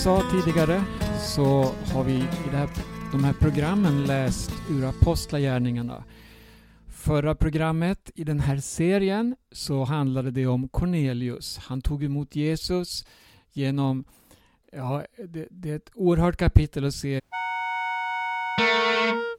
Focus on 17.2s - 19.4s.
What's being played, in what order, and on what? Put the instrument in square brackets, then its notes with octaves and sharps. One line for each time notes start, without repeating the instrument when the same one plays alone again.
[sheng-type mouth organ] F#5 [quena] A#5
[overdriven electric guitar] A3 [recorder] A#4